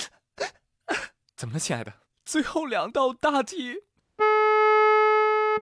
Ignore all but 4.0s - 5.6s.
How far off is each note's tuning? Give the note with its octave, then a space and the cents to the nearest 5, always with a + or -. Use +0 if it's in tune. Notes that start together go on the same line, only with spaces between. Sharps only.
A4 -45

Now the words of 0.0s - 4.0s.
怎么了，亲爱的？最后两道大题